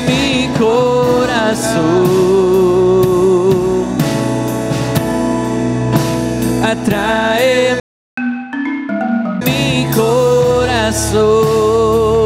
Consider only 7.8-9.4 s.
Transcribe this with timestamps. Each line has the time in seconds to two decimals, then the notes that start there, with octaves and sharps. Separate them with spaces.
8.17 B3
8.53 C#4
8.65 D#4
8.89 G#3
9.01 A#3
9.12 G#3
9.25 F#3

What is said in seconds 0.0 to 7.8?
mi corazón. Atrae